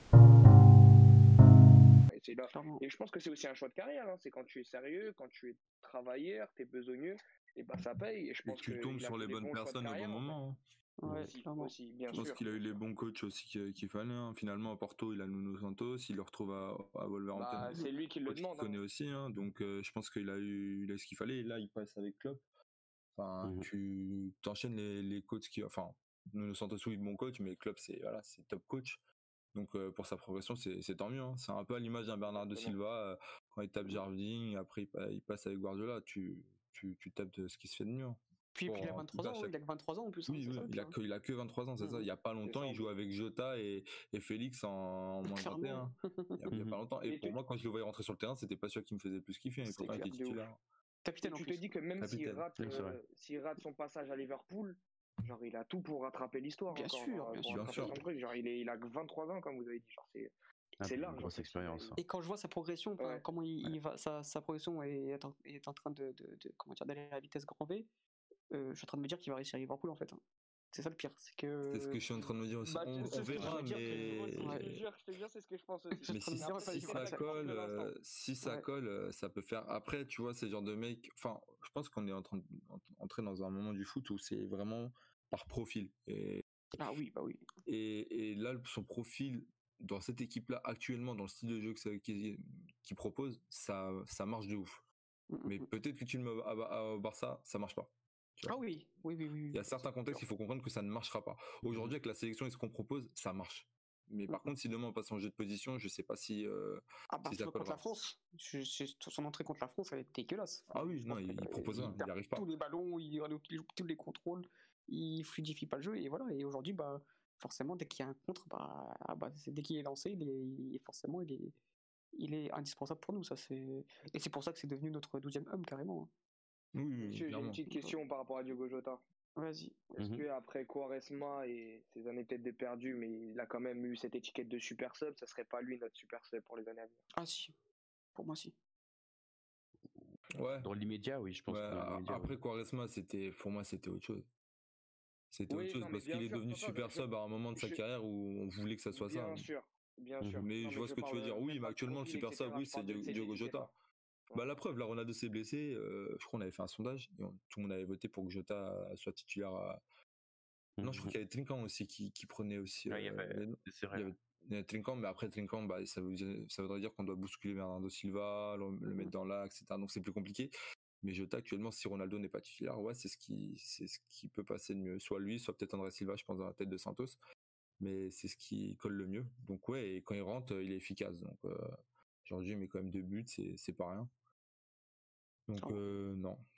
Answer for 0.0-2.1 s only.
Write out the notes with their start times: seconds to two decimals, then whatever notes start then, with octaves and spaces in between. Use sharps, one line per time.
0.13 A#2 C#3
0.45 G#2 C3
1.39 G#2 C3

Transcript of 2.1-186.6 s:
Et c'est là. Et je pense que c'est aussi un choix de carrière. Hein. C'est quand tu es sérieux, quand tu es travailleur, tu es besogneux, et ben ça paye. Et je pense tu tombes sur les bonnes personnes au bon moment. Hein. Ouais, aussi, bien je pense qu'il a eu les bons coachs aussi qu'il fallait. Hein. Finalement, à Porto, il a Nuno Santos, il le retrouve à, à Wolverhampton. Bah, c'est lui qui le demande. Il connaît aussi, donc euh, je pense qu'il a eu, il a ce qu'il fallait. Et là, il passe avec Klopp. Enfin, mmh tu t'enchaînes les, les coachs qui, enfin, Nuno Santos oui, bon coach, mais Klopp c'est voilà, c'est top coach. Donc euh, pour sa progression, c'est tant mieux. Hein. C'est un peu à l'image d'un Bernardo Silva euh, quand il tape Jardim, après il, passe avec Guardiola, tu, tu, tu tapes de ce qui se fait de mieux. Hein. Puis, puis il a 23 ans, il a que 23 ans en plus. Hein, oui, il, a que, il a que 23 ans, c'est ça. Il n'y a pas longtemps, il joue avec Jota et, et Félix en, moins 21. Il n'y a, pas longtemps. Et, pour moi, quand je le voyais rentrer sur le terrain, c'était pas sûr qu'il me faisait plus kiffer. Il pourtant, il était titulaire. Capitaine, tu te dis que même s'il rate, euh, rate son passage à Liverpool, genre il a tout pour rattraper l'histoire. Bien sûr, bien sûr. Genre il, est, il a 23 ans, comme vous avez dit. Genre c'est ah, c'est large. Grosse expérience. Hein. Et quand je vois sa progression, comment il, va, sa, sa, progression est en, est en train de, de, de comment dire d'aller à la vitesse grand V, euh, je suis en train de me dire qu'il va réussir à Liverpool en fait. Hein. C'est ça le pire, c'est que. C'est ce que je suis en train de me dire aussi. Bah, on, verra, mais. Je te jure, c'est ce que je pense aussi. Mais si, ça colle, euh, si ça colle, euh, ça peut faire. Après, tu vois, ces genres de mecs. Enfin, je pense qu'on est en train d'entrer dans un moment du foot où c'est vraiment par profil. Et... Ah oui, bah oui. Et, et là, son profil dans cette équipe-là, actuellement, dans le style de jeu qu'il qui propose, ça, ça marche de ouf. Mmh, mais mmh. peut-être que tu le mets à, Barça, ça marche pas. Ah oui, oui, oui, oui. Il y a certains contextes, il faut comprendre que ça ne marchera pas. Aujourd'hui, avec la sélection et ce qu'on propose, ça marche. Mais par contre, si demain on passe en jeu de position, je sais pas si. Euh, ah, bah, contre la France, son entrée contre la France, elle est dégueulasse. Ah oui, non, il, propose il, il arrive pas. Tous les ballons, il, joue tous les contrôles, il fluidifie pas le jeu, et voilà. Et aujourd'hui, bah, forcément, dès qu'il y a un contre, bah, ah, bah dès qu'il est lancé, il est, forcément, il est, il est indispensable pour nous. Ça, c'est... Et c'est pour ça que c'est devenu notre douzième homme, carrément. Hein. Oui, J'ai une petite question par rapport à Diogo Jota. Vas-y. Est-ce que après Quaresma et ses années peut-être de perdu, mais il a quand même eu cette étiquette de super sub, ça serait pas lui notre super sub pour les années à venir? Ah si, pour moi si. Ouais. Dans l'immédiat, oui, je pense. après Quaresma, c'était pour moi c'était autre chose. C'était autre chose parce qu'il est devenu super sub à un moment de sa carrière où on voulait que ça soit ça. Bien sûr, bien sûr. Mais je vois ce que tu veux dire. Oui, mais actuellement le super sub, oui, c'est Diogo Jota. Bah, la preuve, là, Ronaldo s'est blessé. Euh, je crois qu'on avait fait un sondage. Et tout le monde avait voté pour que Jota soit titulaire. À... Non, je crois mmh qu'il y avait Trinkan aussi qui, qui prenait aussi. il y avait, euh, c'est vrai. Il y avait Trinkan, mais après Trinkan, bah, ça, ça voudrait dire qu'on doit bousculer Bernardo Silva, le, mettre dans l'axe, etc. Donc c'est plus compliqué. Mais Jota, actuellement, si Ronaldo n'est pas titulaire, ouais, c'est ce qui, c'est ce qui peut passer de mieux. Soit lui, soit peut-être André Silva, je pense, dans la tête de Santos. Mais c'est ce qui colle le mieux. Donc ouais, et quand il rentre, il est efficace. Donc euh, aujourd'hui, il met quand même deux buts, c'est, c'est pas rien. Donc euh, non,